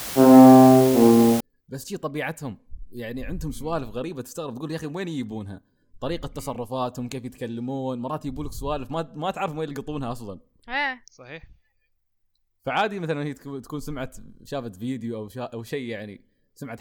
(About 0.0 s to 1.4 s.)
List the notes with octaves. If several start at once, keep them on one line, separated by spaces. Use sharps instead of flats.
C3
A#2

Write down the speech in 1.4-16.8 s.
بس شي طبيعتهم يعني عندهم سوالف غريبة تستغرب تقول يا أخي وين يجيبونها؟ طريقة تصرفاتهم كيف يتكلمون؟ مرات يجيبوا لك سوالف ما ما تعرف وين يلقطونها أصلا. إيه. صحيح. فعادي مثلا هي تكون سمعت شافت فيديو أو شا أو شيء يعني سمعت